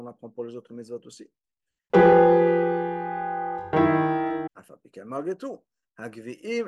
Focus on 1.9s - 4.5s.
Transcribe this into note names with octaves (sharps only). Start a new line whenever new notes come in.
F3 G4 G#4 B4
D#3 E4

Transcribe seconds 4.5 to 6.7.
Malgré tout, Hagvi'im,